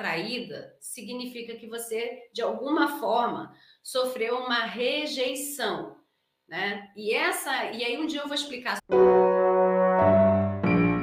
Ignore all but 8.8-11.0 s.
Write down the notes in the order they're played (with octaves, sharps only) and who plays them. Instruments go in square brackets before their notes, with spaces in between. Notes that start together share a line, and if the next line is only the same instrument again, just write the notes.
[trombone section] F#3 [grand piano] F#4 B4
[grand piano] G2 E5
A#1 D7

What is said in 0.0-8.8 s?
traída, significa que você, de alguma forma, sofreu uma rejeição. Né? E essa, e aí um dia eu vou explicar